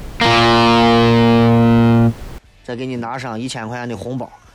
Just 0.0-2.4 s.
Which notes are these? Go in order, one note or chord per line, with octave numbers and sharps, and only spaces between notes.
A#2 A#3